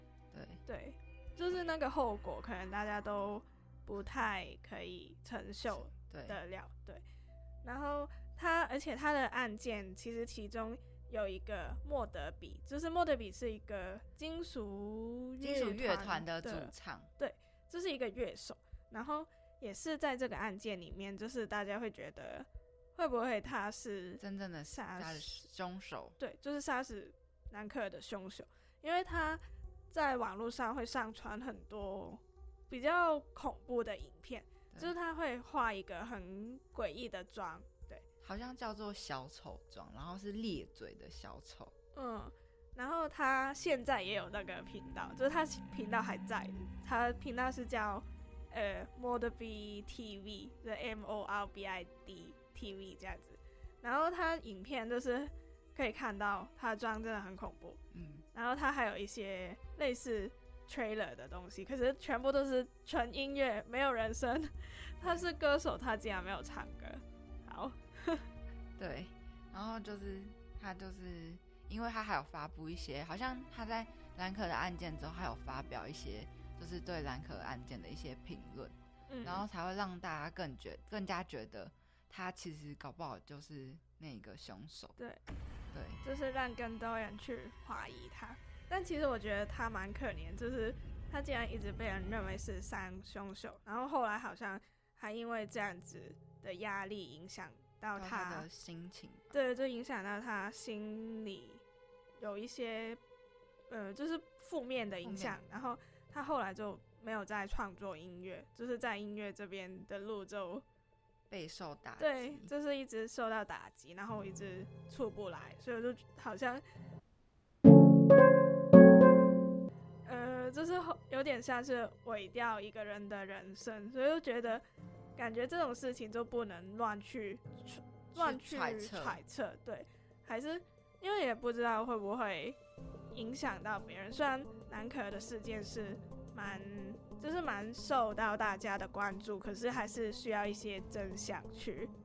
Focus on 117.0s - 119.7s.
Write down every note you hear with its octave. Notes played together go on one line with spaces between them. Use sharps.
D3 F3 A3 C#4
C#5
C5
F#3 A3 C4 C#5
C5